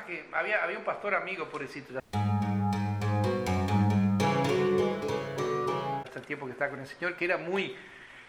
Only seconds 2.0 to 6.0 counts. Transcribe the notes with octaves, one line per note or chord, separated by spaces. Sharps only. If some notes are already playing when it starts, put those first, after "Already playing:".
G#2
G#2
G#2
G#2
B2
F#2
G#2
G#2
C#3 E3
E3
D3 F#3
E3 G#3
D3
C#3 E3
B2 D3
C#3 E3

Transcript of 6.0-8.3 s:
hasta el tiempo que está con el Señor, que era muy